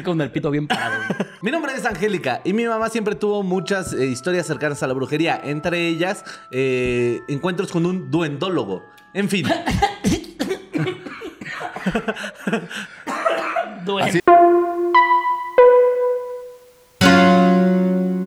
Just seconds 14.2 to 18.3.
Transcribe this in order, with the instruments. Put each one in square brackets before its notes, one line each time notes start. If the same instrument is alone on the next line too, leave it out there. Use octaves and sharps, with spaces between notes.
[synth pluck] F4
B5
B4
[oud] F#3 C#4 F4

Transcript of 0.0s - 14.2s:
con el pito bien parado. Mi nombre es Angélica y mi mamá siempre tuvo muchas eh, historias cercanas a la brujería, entre ellas eh, encuentros con un duendólogo. En fin, Así